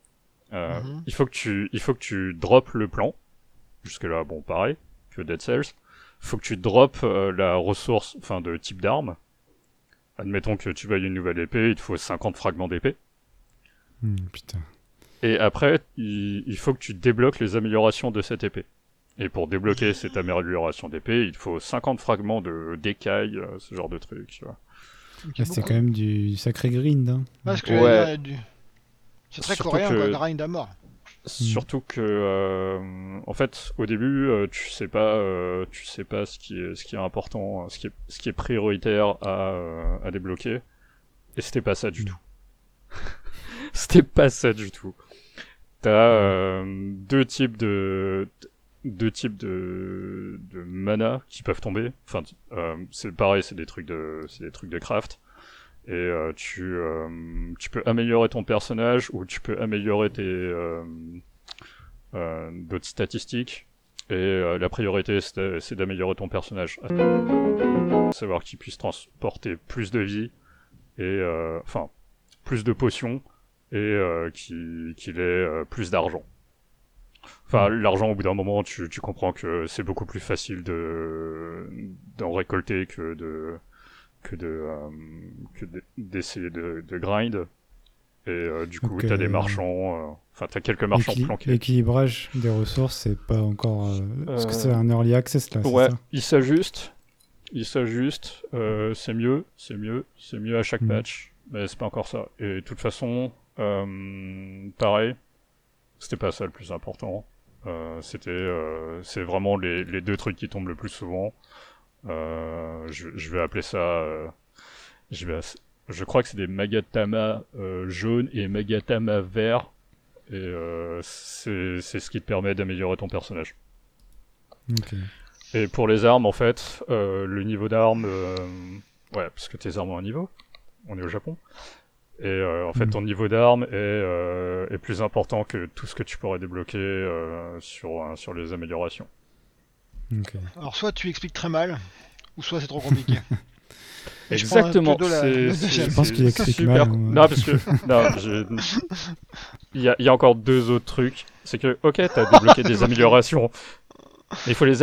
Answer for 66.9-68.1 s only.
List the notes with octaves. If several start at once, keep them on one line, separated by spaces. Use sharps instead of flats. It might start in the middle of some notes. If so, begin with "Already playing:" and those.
Already playing: F3
A#3 F4 B4
A#3
C#4 G#4
G#3
B3 F#4 B4
F3
B3 D#4 G#4